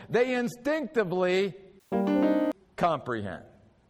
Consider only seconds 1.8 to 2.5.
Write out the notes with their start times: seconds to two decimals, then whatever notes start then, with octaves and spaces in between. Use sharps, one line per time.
1.92 G3 A#3
2.07 D4
2.15 C4
2.22 D#4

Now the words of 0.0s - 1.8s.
they instinctively